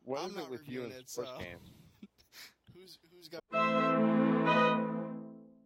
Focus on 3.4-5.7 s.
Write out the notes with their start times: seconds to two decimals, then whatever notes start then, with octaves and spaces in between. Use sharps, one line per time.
3.54 E3 A3 C4 C5 E5
4.46 B4 D#5